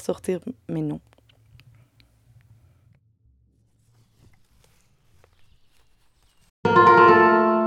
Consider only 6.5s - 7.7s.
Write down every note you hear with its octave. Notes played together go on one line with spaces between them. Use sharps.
A#3
F4
A#4
A3
A4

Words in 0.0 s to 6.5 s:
sortir, mais non.